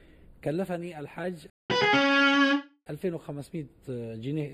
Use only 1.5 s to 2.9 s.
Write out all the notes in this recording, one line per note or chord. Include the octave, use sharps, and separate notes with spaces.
B4
G#4
C#4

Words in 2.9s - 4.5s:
2500 جنيه